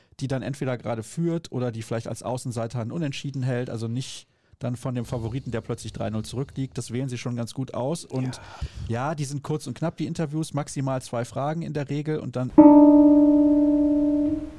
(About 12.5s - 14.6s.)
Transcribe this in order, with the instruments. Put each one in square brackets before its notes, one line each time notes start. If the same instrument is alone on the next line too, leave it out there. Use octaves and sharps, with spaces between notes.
[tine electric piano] D4 D#4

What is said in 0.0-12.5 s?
die dann entweder gerade führt oder die vielleicht als Außenseiter einen Unentschieden hält. Also nicht dann von dem Favoriten, der plötzlich 3-0 zurückliegt. Das wählen sie schon ganz gut aus. Und ja. die sind kurz und knapp, die Interviews, maximal zwei Fragen in der Regel und dann